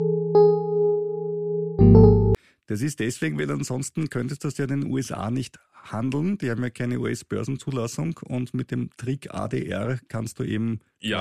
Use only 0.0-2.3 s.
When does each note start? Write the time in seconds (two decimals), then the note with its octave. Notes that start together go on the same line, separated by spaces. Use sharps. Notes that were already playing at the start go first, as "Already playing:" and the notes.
Already playing: E3 G#4 A4
0.35 G#4
1.79 G#1 G#2 F3 A#3 G4
1.95 A4
2.03 G#4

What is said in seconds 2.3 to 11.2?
Das ist deswegen, weil ansonsten könntest du das ja in den USA nicht handeln. Die haben ja keine US-Börsenzulassung und mit dem Trick ADR kannst du eben ja.